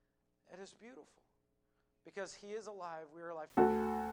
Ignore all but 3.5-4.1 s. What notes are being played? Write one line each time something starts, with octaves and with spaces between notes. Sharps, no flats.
D2 F#4 A4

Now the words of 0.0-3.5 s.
It is beautiful. Because He is alive, we are alive.